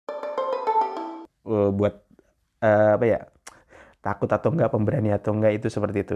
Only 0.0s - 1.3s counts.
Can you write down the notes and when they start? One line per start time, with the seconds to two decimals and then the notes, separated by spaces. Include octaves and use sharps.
0.09 D5
0.23 D5
0.38 C5
0.53 B4
0.67 A4
0.81 G4
0.97 E4